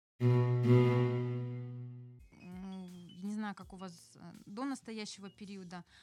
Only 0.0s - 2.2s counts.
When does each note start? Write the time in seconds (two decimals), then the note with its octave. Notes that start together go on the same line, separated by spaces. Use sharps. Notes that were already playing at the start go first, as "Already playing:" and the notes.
0.21 B2
0.65 B2